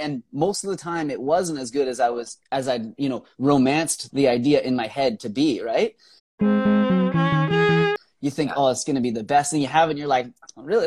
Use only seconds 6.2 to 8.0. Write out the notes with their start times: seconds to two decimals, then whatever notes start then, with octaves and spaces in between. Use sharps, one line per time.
6.41 G#3 C4
6.65 G#3
6.90 F#3
7.14 E3 C#4
7.32 D#3
7.50 E3 G#4
7.69 E3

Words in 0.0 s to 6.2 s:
And most of the time, it wasn't as good as I was as I you know romanced the idea in my head to be. Right.